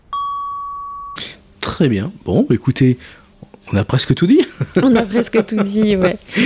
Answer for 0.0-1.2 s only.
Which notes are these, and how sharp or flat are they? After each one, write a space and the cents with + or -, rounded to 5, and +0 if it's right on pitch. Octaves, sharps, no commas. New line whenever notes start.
C#6 +35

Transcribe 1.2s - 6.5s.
Très bien. Bon, écoutez, on a presque tout dit. On a presque tout dit, ouais.